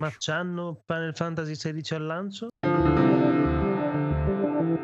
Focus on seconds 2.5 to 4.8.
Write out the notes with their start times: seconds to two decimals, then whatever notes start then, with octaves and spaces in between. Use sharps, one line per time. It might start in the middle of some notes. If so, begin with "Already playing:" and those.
2.63 D3 F3
2.74 E3
2.80 D2
2.85 D3
2.96 C3 E3 G3
3.12 D4
3.29 D3
3.45 D2
3.61 G3
3.77 D4
3.94 D3
4.11 D2
4.27 G3
4.43 D4
4.60 E3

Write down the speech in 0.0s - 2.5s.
ma c'hanno Final Fantasy XVI al lancio?